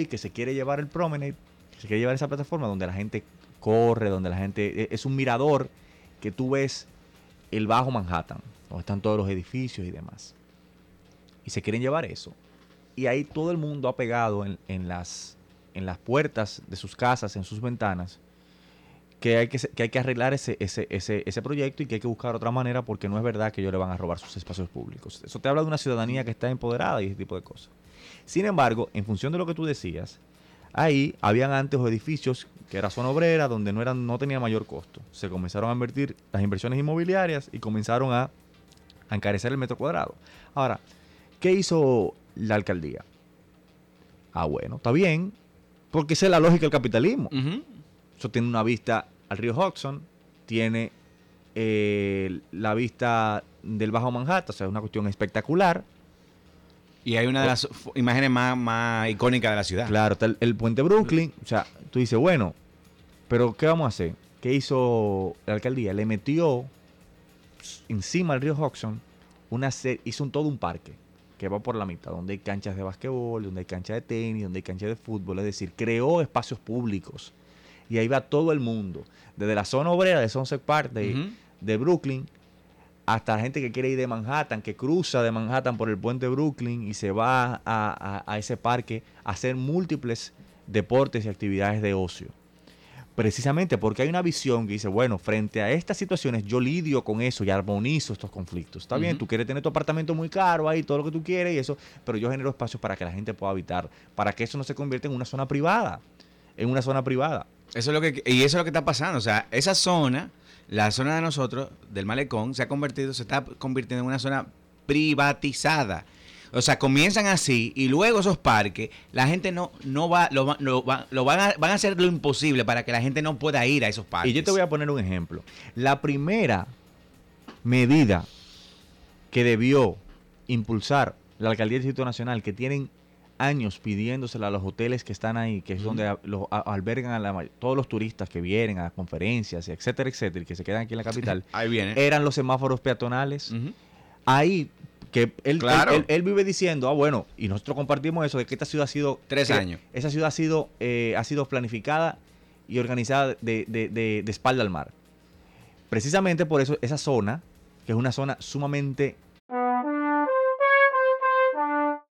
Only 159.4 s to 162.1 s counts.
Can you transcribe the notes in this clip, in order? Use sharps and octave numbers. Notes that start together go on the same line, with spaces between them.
B3
D4
C5
C#5
C5
C5
D4